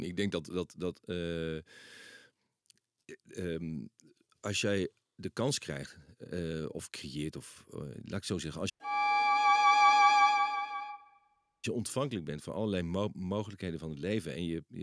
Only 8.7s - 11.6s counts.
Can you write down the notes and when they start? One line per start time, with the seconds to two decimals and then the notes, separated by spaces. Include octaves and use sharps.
8.86 G#5 D6